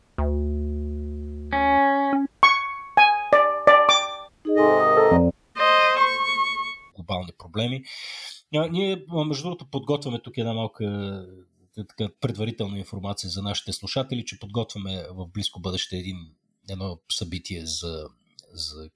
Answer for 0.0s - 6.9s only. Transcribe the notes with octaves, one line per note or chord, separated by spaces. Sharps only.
D2
C#4
C#4
C#6
G#5
D5
D5
D6
D#4 G#4 D#5
G#2 C3 A4 D#5 G#5 C6
A#4 D#6
A4 B4 A#5
F2 D5
C5 D#5
C#6